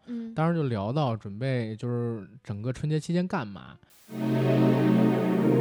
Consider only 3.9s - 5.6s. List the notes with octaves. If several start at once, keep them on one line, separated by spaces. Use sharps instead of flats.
C3 F#3 A3 D#4
C3 D#3 A#3 F4 A#4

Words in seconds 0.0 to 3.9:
嗯，当时就聊到准备就是整个春节期间干嘛？